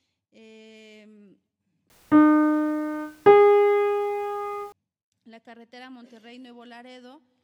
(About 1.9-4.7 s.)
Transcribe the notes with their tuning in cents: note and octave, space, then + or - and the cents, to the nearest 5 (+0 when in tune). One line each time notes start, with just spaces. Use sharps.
D#4 -40
G#4 -25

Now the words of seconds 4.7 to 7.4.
la carretera Monterrey-Nuevo Laredo,